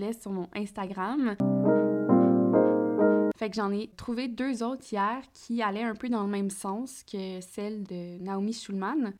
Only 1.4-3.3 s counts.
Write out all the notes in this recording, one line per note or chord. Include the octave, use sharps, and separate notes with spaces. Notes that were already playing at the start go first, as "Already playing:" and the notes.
Already playing: C3 G3 D4
G#3 D#4 A#4
A#2 G3 C4 F4
A#3 D#4 G#4 C5
G#3 D#4 A#4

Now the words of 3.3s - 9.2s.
Fait que j'en ai trouvé deux autres hier qui allaient un peu dans le même sens que celle de Naomi Schulman.